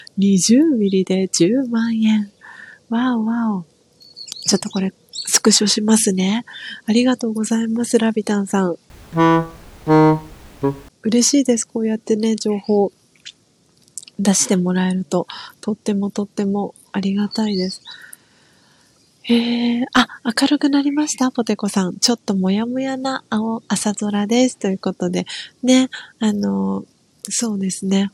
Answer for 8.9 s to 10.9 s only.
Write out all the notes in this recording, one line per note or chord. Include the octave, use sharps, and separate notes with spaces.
E3
D#3
C#3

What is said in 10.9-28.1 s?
嬉しいです。こうやってね、情報出してもらえると、とってもとってもありがたいです。へえ、あ、明るくなりましたポテコさん。ちょっともやもやな青、朝空です。ということで、ね、あの、そうですね。